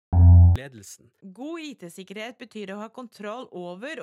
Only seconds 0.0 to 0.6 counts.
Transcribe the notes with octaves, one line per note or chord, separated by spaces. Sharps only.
F2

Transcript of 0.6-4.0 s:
ledelsen. God IT-sikkerhet betyr å ha kontroll over